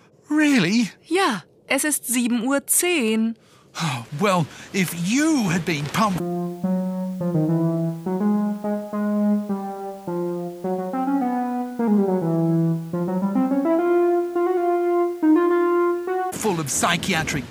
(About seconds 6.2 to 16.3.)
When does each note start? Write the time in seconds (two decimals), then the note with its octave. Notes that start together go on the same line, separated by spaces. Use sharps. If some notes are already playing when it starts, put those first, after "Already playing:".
Already playing: F3
6.64 F#3
7.21 F3
7.34 D#3
7.49 E3
8.06 F#3
8.20 G#3
8.64 G#3
8.93 G#3
9.49 G3
10.07 F3
10.64 F#3
10.78 F#3
10.93 C4
11.07 C#4
11.21 B3
11.79 A#3
11.87 G#3
11.98 G3
12.08 F#3
12.22 E3
12.93 F3
13.08 F#3
13.22 G3
13.35 C4
13.51 C#4
13.65 E4
13.79 F4
14.35 F4
14.47 F#4
14.57 F4
15.23 D#4
15.36 F4
15.50 F4
16.07 F#4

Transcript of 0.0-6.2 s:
really? Yeah, es ist 7.10 Uhr. Oh, well, if you had been pumped